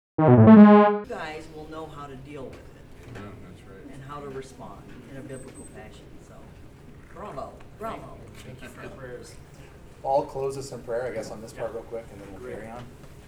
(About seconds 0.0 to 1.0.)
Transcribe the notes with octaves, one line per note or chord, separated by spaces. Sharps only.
D#3
B2
A2
A3
G#3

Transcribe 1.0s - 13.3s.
guys will know how to deal with it Yeah, that's right. and how to respond in a biblical fashion. So, bravo, bravo. Thank you for the prayers. I'll close this in prayer, I guess, on this part real quick, and then we'll carry on.